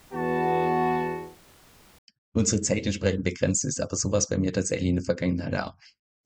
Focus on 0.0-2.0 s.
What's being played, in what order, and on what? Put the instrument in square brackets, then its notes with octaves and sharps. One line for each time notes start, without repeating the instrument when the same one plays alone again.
[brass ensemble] E2 B3 F#4 A5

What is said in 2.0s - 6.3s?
unsere Zeit entsprechend begrenzt ist. Aber so war es bei mir tatsächlich in der Vergangenheit auch.